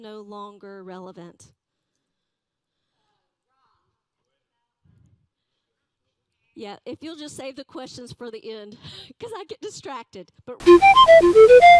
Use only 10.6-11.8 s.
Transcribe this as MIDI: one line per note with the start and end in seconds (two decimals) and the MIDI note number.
10.67 10.76 65
10.81 10.91 79
10.95 11.03 84
11.07 11.18 76
11.22 11.31 65
11.34 11.47 69
11.48 11.58 71
11.61 11.75 77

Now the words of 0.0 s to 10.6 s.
no longer relevant. Yeah, if you'll just save the questions for the end, because I get distracted, but